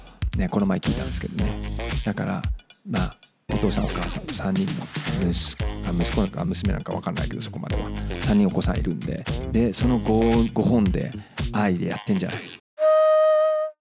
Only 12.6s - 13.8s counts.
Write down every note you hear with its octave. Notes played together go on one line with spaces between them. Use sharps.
D#5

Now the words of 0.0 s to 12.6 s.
ね、この前聞いたんですけどね。だから、まあ、お父さんお母さんと3人の息 息子なんか娘なんか分かんないけどそこまでは。3人お子さんいるんででその 5, 5本で 愛でやってんじゃない